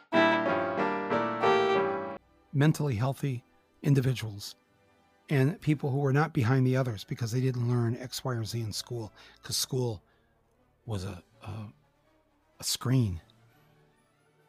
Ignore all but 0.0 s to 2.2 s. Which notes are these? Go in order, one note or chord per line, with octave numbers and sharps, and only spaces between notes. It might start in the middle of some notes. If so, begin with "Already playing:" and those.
A#2 G3 D4 E4 G4
G2 F3 C#4
G3 A#3 D4
A#2 A3 E4 A#4 D5
A2 E3 A#3 E4 G4 A4
G2 E3 G3 C#4